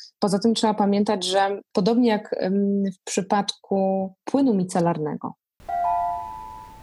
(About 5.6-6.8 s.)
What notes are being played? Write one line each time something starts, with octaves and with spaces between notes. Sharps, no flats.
F5 G5
A5 B5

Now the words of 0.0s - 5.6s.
Poza tym trzeba pamiętać, że podobnie jak w przypadku płynu micelarnego,